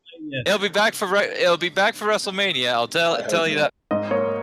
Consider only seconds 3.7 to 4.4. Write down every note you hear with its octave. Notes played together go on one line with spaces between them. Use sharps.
G#2 D#5
A#3 C#5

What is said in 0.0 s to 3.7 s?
Yeah. It'll be back for Re- it'll be back for WrestleMania. I'll tell I hope tell you not.